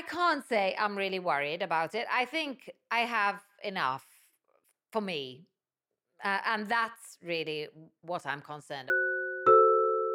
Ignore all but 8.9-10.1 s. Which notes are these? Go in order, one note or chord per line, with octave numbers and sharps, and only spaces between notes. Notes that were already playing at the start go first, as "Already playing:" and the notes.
Already playing: F#4 C5 F#6
F#4 A4 C5 E6